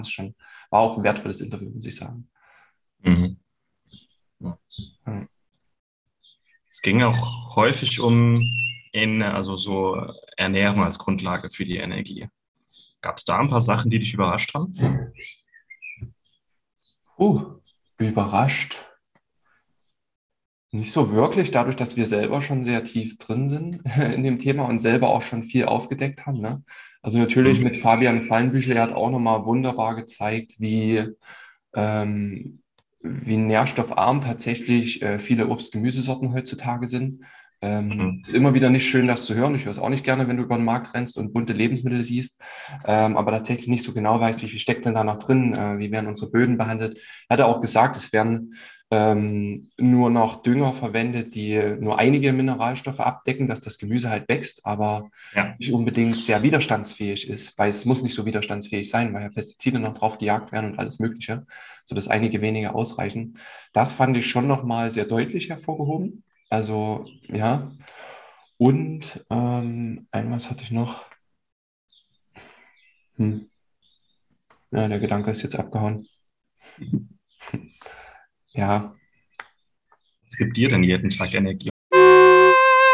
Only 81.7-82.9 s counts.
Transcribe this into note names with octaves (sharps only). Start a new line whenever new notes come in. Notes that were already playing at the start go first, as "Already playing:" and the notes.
F#4 C5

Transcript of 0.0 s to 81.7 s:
ist schon, war auch ein wertvolles Interview, muss ich sagen. Mhm. Ja. Es ging auch häufig um in, also so Ernährung als Grundlage für die Energie. Gab es da ein paar Sachen, die dich überrascht haben? Uh, überrascht. Nicht so wirklich, dadurch, dass wir selber schon sehr tief drin sind in dem Thema und selber auch schon viel aufgedeckt haben. Ne? Also natürlich mhm. mit Fabian Fallenbüchel, er hat auch nochmal wunderbar gezeigt, wie, ähm, wie nährstoffarm tatsächlich äh, viele Obst-Gemüsesorten heutzutage sind. Ähm, mhm. Ist immer wieder nicht schön, das zu hören. Ich höre es auch nicht gerne, wenn du über den Markt rennst und bunte Lebensmittel siehst, ähm, aber tatsächlich nicht so genau weißt, wie viel steckt denn da noch drin, äh, wie werden unsere Böden behandelt. Er hat auch gesagt, es werden ähm, nur noch Dünger verwendet, die nur einige Mineralstoffe abdecken, dass das Gemüse halt wächst, aber ja. nicht unbedingt sehr widerstandsfähig ist, weil es muss nicht so widerstandsfähig sein, weil ja Pestizide noch drauf gejagt werden und alles Mögliche, sodass einige wenige ausreichen. Das fand ich schon nochmal sehr deutlich hervorgehoben. Also ja. Und ähm, einmal hatte ich noch. Hm. Ja, der Gedanke ist jetzt abgehauen. ja. Was gibt dir denn jeden Tag Energie